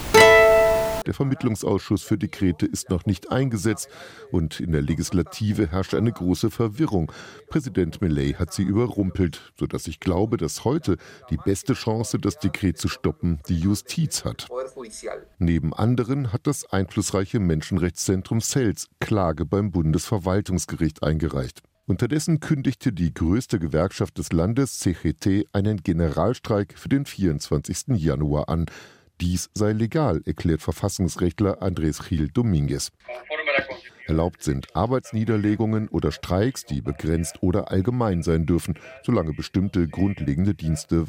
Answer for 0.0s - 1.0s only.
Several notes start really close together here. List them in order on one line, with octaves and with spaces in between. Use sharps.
A4 B5 E5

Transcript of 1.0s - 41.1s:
Der Vermittlungsausschuss für Dekrete ist noch nicht eingesetzt und in der Legislative herrscht eine große Verwirrung. Präsident Millet hat sie überrumpelt, sodass ich glaube, dass heute die beste Chance, das Dekret zu stoppen, die Justiz hat. Neben anderen hat das einflussreiche Menschenrechtszentrum CELS Klage beim Bundesverwaltungsgericht eingereicht. Unterdessen kündigte die größte Gewerkschaft des Landes, CGT, einen Generalstreik für den 24. Januar an. Dies sei legal, erklärt Verfassungsrechtler Andrés Gil Dominguez. Erlaubt sind Arbeitsniederlegungen oder Streiks, die begrenzt oder allgemein sein dürfen, solange bestimmte grundlegende Dienste